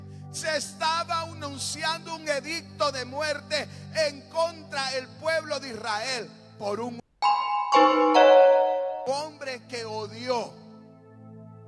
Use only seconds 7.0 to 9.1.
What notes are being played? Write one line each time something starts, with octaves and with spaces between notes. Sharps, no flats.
G#5 B5 C6
D#4 B4 C5 G#5 C6 C#6
C#5 D#5 F#5 A#5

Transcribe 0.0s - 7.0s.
Se estaba anunciando un edicto de muerte en contra del pueblo de Israel por un